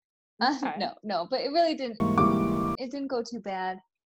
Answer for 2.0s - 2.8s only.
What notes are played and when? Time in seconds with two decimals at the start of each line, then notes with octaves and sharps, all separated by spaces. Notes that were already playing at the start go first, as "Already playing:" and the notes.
Already playing: G#2 E3 G3 A#3 C#6
2.18 E3 G3 A#3 D6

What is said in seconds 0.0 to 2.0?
Uh, Okay. no, no, but it really didn't.